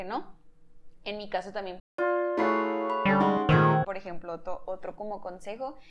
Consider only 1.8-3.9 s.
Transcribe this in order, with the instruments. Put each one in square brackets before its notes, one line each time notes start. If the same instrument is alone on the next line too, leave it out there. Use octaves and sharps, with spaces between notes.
[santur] F4 [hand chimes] D5
[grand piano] A3 G#4 [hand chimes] E4 B5 C7 [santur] F#4 C#5 F5
[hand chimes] B5
[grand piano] D3 A4 [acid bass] G3 [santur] C#4 G4
[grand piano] G#3 [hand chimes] D#4 F#5 C6
[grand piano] A#2 G#3 A3 [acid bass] D#3 [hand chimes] C5 E6 G#6